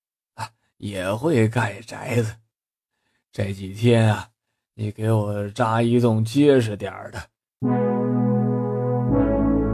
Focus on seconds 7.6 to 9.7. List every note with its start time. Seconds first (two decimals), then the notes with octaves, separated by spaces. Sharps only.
7.62 B2 G#3 B3
9.08 A1 G#2 E3 A3 C#4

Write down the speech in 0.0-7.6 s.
啊，也会盖宅子。这几天啊，你给我扎一栋结实点的，